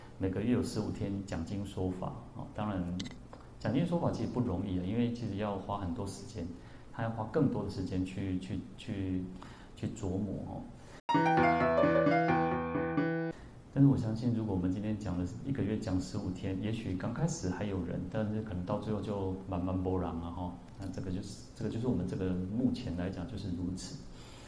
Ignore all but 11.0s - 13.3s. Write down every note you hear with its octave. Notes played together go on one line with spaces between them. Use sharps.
A#5
E3
G5
E2
F5
E2 E5
D5
E3
D5
E3 F5
E2 G5
E2
E3
E3